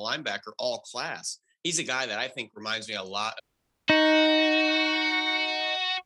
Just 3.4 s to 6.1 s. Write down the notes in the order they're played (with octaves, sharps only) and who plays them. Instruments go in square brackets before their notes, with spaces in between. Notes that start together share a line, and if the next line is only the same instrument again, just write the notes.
[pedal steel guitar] D#4 [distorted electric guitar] F#4